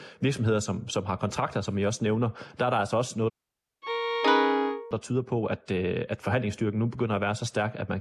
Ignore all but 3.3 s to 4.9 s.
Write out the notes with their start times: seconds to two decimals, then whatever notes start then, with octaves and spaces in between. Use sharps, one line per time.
3.83 A#4 C#6
4.24 C#4 D#4 G#4 B4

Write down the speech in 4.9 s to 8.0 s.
der tyder på, at, øh, at forhandlingsstyrken nu begynder at være så stærk, at man